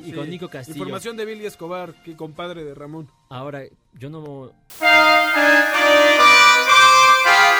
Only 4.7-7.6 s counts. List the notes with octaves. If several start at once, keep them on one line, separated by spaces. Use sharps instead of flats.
D#4 F5
D4 D#4 G#5
D4 D#4 F4 D5
C4 B4 D#5 D6
C5 D6
F4 G#4 C5 F5 G5 B5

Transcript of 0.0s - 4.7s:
sí. con Nico Castillo. Información de Billy Escobar, que compadre de Ramón. Ahora, yo no.